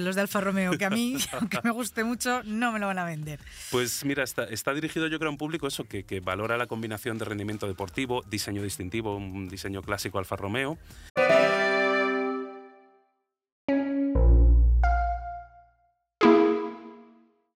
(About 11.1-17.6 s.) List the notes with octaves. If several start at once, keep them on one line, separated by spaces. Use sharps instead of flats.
B3 C5 D5
G3 C4 E5
C#4
A#1
F5
A#3 E4 G#4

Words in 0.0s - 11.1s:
Los de Alfa Romeo, que a mí, aunque me guste mucho, no me lo van a vender. Pues mira, está, está dirigido yo creo a un público eso, que, que valora la combinación de rendimiento deportivo, diseño distintivo, un diseño clásico Alfa Romeo